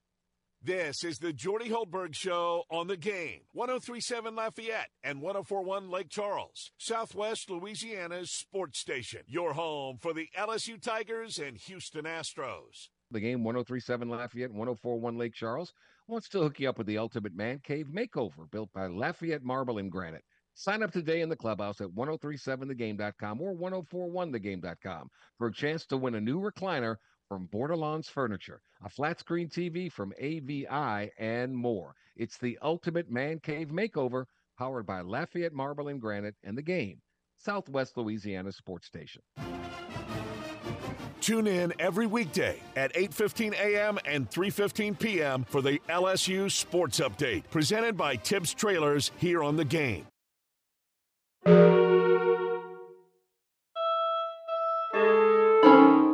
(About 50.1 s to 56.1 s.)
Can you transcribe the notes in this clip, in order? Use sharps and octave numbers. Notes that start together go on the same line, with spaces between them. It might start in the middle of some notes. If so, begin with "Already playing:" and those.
F3 F#4 G#4 A#4
E5
E5
G#3 G4 A4 D#5
D#3 C#4 D#4 C5 B5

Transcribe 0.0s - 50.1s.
This is the Jordy Hultberg Show on the game. 1037 Lafayette and 1041 Lake Charles, Southwest Louisiana's sports station. Your home for the LSU Tigers and Houston Astros. The game 1037 Lafayette, 1041 Lake Charles wants to hook you up with the ultimate man cave makeover built by Lafayette Marble and Granite. Sign up today in the clubhouse at 1037thegame.com or 1041thegame.com for a chance to win a new recliner from Bordelons Furniture, a flat screen TV from AVI, and more. It's the ultimate man cave makeover powered by Lafayette Marble and Granite and the game, Southwest Louisiana Sports Station. Tune in every weekday at 8:15 a.m. and 3:15 p.m. for the LSU Sports Update, presented by Tibbs Trailers here on the game.